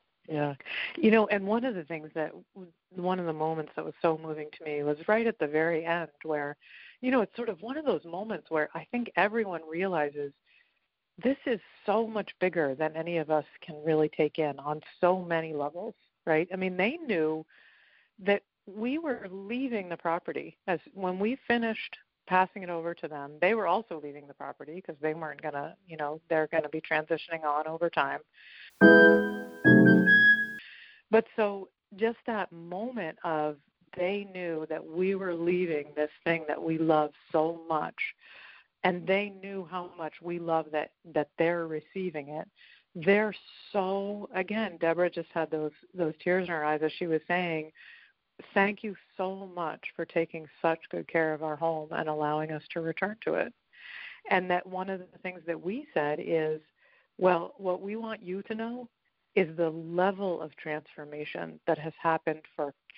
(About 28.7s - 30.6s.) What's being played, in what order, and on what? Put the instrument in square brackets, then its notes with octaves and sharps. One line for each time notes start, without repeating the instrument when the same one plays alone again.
[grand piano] G#3 B3 E4 [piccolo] G6
[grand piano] C3 D#3 F#3 A3 [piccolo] G#6
[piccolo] G6
G#6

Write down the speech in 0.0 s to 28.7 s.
Yeah. You know, and one of the things that one of the moments that was so moving to me was right at the very end where, you know, it's sort of one of those moments where I think everyone realizes this is so much bigger than any of us can really take in on so many levels, right? I mean, they knew that we were leaving the property as when we finished passing it over to them, they were also leaving the property because they weren't going to, you know, they're going to be transitioning on over time.